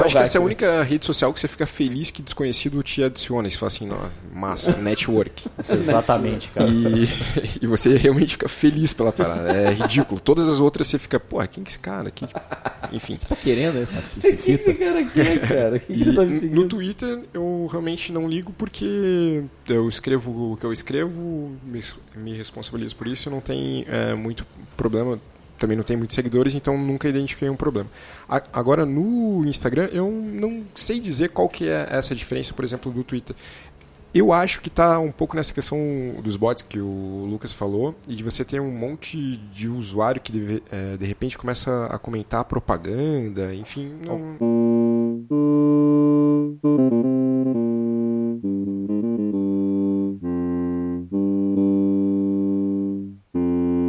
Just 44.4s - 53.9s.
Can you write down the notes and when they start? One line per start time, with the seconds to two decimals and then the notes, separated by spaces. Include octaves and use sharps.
44.41 A#2
45.31 D3
46.64 D3
46.78 C3
46.91 A#2
47.03 C3
47.44 C3
47.54 A#2
48.43 G2
48.65 G2
48.88 G#2
49.02 A#2
49.17 G#2
49.32 G2
50.22 F2
51.12 G2
51.56 G2
53.34 F2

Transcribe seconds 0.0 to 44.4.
É acho que essa é a única rede social que você fica feliz que desconhecido te adiciona. E você fala assim, nossa, massa, network. Exatamente, cara. E, e você realmente fica feliz pela parada. É ridículo. Todas as outras você fica, pô, quem que é esse cara? Que... Enfim. Tá querendo essa, esse O que, esse fita? cara quer, cara? O que, tá me no seguindo? Twitter eu realmente não ligo porque eu escrevo o que eu escrevo, me, me responsabilizo por isso, não tem é, muito problema, também não tem muitos seguidores, então nunca identifiquei um problema. A- agora no Instagram eu não sei dizer qual que é essa diferença, por exemplo, do Twitter. Eu acho que está um pouco nessa questão dos bots que o Lucas falou e de você ter um monte de usuário que deve- é, de repente começa a comentar propaganda, enfim, não,